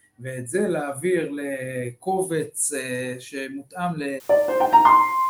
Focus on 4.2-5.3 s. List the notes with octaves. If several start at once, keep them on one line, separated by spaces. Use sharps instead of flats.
D5
C5
G5
A#5
C6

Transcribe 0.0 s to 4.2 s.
ואת זה להעביר לקובץ שמותאם